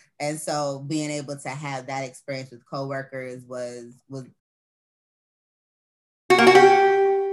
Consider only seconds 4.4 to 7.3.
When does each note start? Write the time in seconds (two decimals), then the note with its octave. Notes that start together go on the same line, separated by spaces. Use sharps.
6.30 F#4
6.38 A#3
6.47 F#4
6.55 G4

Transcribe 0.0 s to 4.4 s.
And so being able to have that experience with coworkers was was